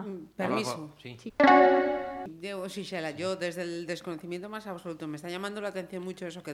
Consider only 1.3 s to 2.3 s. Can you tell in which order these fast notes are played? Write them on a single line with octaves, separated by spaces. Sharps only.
D4 C#4 F#4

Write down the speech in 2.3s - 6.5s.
Diego yo desde el desconocimiento más absoluto me está llamando la atención mucho eso que